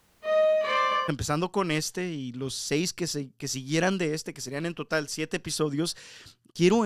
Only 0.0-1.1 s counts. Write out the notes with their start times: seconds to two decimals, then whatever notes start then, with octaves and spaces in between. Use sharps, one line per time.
0.23 D#5
0.62 C5 D5